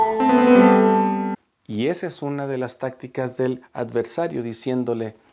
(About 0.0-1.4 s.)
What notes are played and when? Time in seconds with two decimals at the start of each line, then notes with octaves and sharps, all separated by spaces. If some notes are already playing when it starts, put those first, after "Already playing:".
Already playing: A3
0.20 C4
0.29 B3
0.38 C4
0.47 B3
0.55 G3 A3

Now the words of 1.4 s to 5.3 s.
Y esa es una de las tácticas del adversario diciéndole